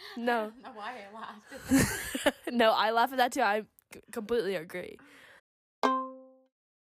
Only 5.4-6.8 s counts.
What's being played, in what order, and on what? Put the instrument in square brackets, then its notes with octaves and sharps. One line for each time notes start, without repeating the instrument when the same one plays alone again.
[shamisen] C4 C5